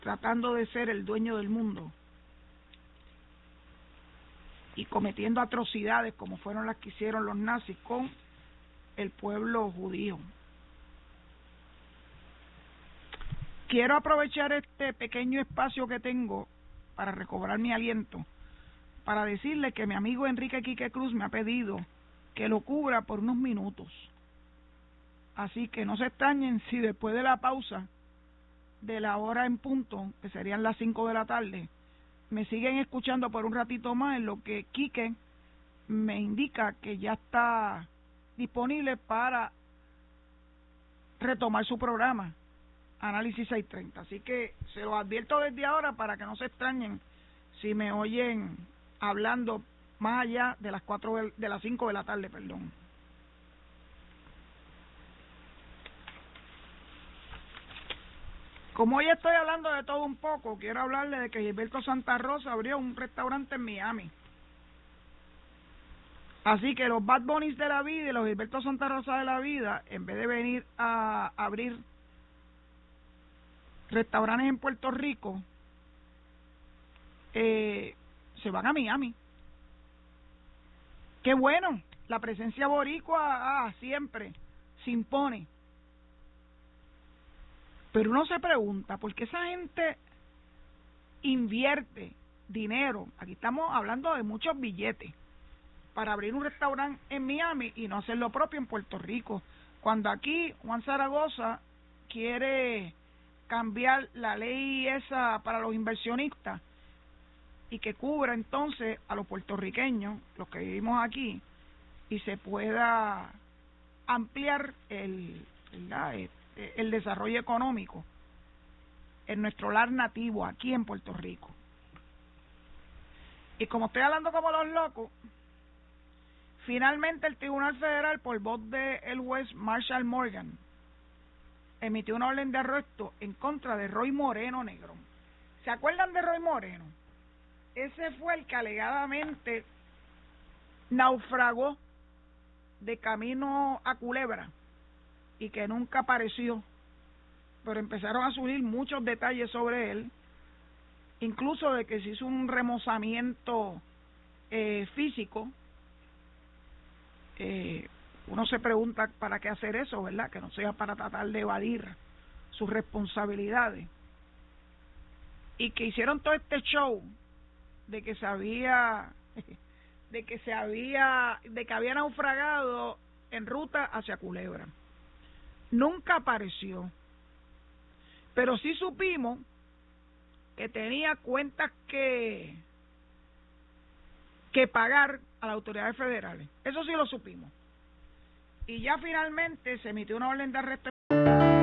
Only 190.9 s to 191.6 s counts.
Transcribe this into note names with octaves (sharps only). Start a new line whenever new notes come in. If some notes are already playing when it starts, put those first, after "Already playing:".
D3 D4
D2
E4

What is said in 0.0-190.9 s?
tratando de ser el dueño del mundo y cometiendo atrocidades como fueron las que hicieron los nazis con el pueblo judío. Quiero aprovechar este pequeño espacio que tengo para recobrar mi aliento, para decirle que mi amigo Enrique Quique Cruz me ha pedido que lo cubra por unos minutos. Así que no se extrañen si después de la pausa de la hora en punto, que serían las 5 de la tarde, me siguen escuchando por un ratito más en lo que Quique me indica que ya está disponible para retomar su programa, Análisis 630. Así que se lo advierto desde ahora para que no se extrañen si me oyen hablando más allá de las cuatro de las 5 de la tarde, perdón. Como hoy estoy hablando de todo un poco, quiero hablarle de que Gilberto Santa Rosa abrió un restaurante en Miami. Así que los Bad Bunnies de la vida y los Gilberto Santa Rosa de la vida, en vez de venir a abrir restaurantes en Puerto Rico, eh, se van a Miami. Qué bueno, la presencia boricua ah, siempre se impone. Pero uno se pregunta, ¿por qué esa gente invierte dinero? Aquí estamos hablando de muchos billetes para abrir un restaurante en Miami y no hacer lo propio en Puerto Rico. Cuando aquí Juan Zaragoza quiere cambiar la ley esa para los inversionistas y que cubra entonces a los puertorriqueños, los que vivimos aquí, y se pueda ampliar el, el desarrollo económico en nuestro lar nativo aquí en Puerto Rico. Y como estoy hablando como los locos, Finalmente, el Tribunal Federal, por voz de el juez Marshall Morgan, emitió una orden de arresto en contra de Roy Moreno Negrón. ¿Se acuerdan de Roy Moreno? Ese fue el que alegadamente naufragó de camino a Culebra y que nunca apareció. Pero empezaron a surgir muchos detalles sobre él, incluso de que se hizo un remozamiento eh, físico eh, uno se pregunta para qué hacer eso, ¿verdad? Que no sea para tratar de evadir sus responsabilidades. Y que hicieron todo este show de que se había de que se había de que había naufragado en ruta hacia Culebra. Nunca apareció. Pero sí supimos que tenía cuentas que que pagar a las autoridades federales. Eso sí lo supimos. Y ya finalmente se emitió una orden de arresto